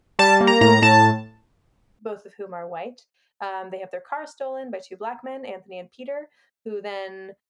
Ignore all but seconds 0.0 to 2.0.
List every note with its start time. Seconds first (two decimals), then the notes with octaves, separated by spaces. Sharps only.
0.19 G3 A5
0.41 A#3
0.47 A#5
0.61 A2 A#5
0.82 A2 A5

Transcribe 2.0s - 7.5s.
both of whom are white. Um, they have their car stolen by two black men, Anthony and Peter, who then